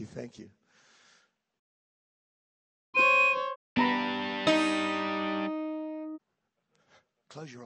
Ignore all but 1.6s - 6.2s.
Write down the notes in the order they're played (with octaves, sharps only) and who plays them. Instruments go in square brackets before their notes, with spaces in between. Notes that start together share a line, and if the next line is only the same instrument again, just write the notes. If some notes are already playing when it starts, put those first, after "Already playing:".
[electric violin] C5 C#5 [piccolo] D#7
[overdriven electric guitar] G3 D4 [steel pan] B3 A#5 B5
[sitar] D#4 [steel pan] D#5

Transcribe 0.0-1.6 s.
thank you.